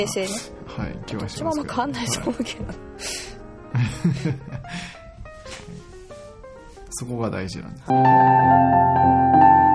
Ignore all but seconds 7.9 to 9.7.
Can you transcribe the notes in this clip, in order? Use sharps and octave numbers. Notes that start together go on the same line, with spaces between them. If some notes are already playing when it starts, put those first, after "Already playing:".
Already playing: C3 G5
A5
C3
G5
A5
F2 G5
F5
C3 A5
G5
F2
D#3 G5
A5